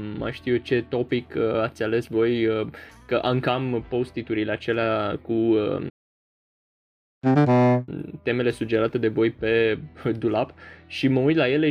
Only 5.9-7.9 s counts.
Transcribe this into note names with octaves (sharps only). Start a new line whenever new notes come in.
C3
D3
B2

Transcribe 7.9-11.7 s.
temele sugerate de voi pe dulap și mă uit la ele